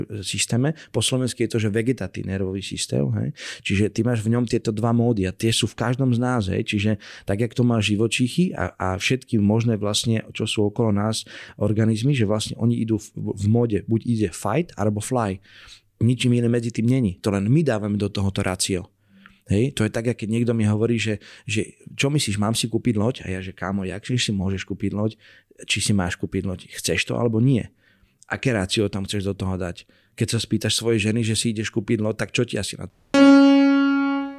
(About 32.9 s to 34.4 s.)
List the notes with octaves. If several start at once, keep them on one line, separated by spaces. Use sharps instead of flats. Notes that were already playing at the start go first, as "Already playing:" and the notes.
C#4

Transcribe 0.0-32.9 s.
systéme, po slovensky je to, že vegetatívny nervový systém, hej? čiže ty máš v ňom tieto dva módy a tie sú v každom z nás, hej? čiže tak, jak to má živočíchy a, a všetky možné vlastne, čo sú okolo nás organizmy, organizmy, že vlastne oni idú v, v mode, buď ide fight alebo fly. Ničím iné medzi tým není. To len my dávame do tohoto racio. Hej, to je tak, keď niekto mi hovorí, že, že čo myslíš, mám si kúpiť loď? A ja, že kámo, jak si môžeš kúpiť loď? Či si máš kúpiť loď? Chceš to alebo nie? Aké rácio tam chceš do toho dať? Keď sa spýtaš svojej ženy, že si ideš kúpiť loď, tak čo ti asi na